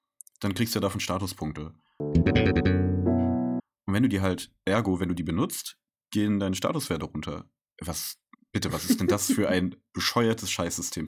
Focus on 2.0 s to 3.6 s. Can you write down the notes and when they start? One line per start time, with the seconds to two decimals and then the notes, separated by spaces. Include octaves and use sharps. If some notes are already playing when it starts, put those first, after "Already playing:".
Already playing: D2 D3 A3 D4
2.15 E2
2.25 F#2 D3 F#3 B3 E4
2.35 E2 A2
2.45 F#2
2.56 E2
2.65 F#2
3.06 B2 F#3 B3 E4